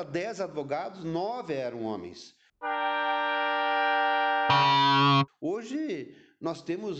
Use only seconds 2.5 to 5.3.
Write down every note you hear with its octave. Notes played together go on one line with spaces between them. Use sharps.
D4 A#4 G5
C#3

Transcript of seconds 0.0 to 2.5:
dez advogados, nove eram homens.